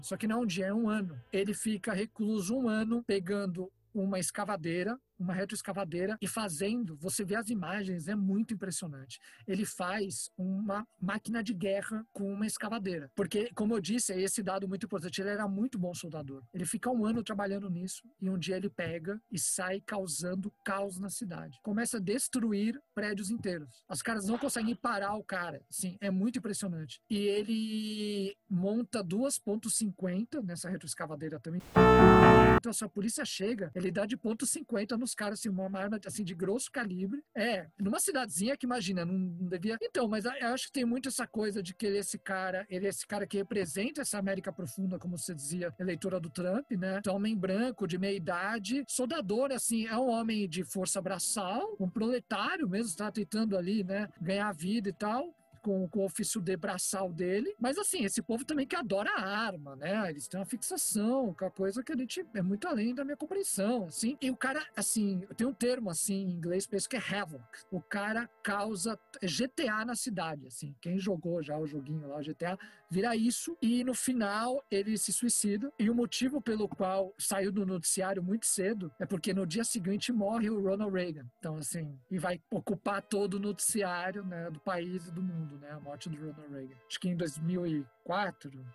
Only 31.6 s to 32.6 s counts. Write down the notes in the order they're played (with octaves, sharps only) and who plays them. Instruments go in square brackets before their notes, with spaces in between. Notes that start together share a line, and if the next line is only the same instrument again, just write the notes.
[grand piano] B1 [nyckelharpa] A4
[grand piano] A2 F#3
B1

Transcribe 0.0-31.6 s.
Só que não é um dia, é um ano. Ele fica recluso um ano pegando uma escavadeira uma retroescavadeira e fazendo, você vê as imagens, é muito impressionante. Ele faz uma máquina de guerra com uma escavadeira. Porque, como eu disse, é esse dado muito importante, ele era muito bom soldador. Ele fica um ano trabalhando nisso e um dia ele pega e sai causando caos na cidade. Começa a destruir prédios inteiros. Os caras não conseguem parar o cara. Sim, é muito impressionante. E ele monta duas pontos .50 nessa retroescavadeira também.